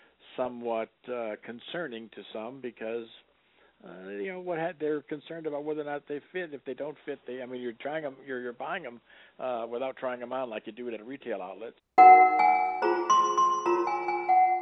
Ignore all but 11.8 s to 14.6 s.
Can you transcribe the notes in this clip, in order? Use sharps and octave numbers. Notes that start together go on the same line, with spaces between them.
D#4 F#4 A#4 F#5
G#5
F4 G#4 C5 A#5
C6
C6
F4 A#4 C#5 A#5
G#5
G#5
F#5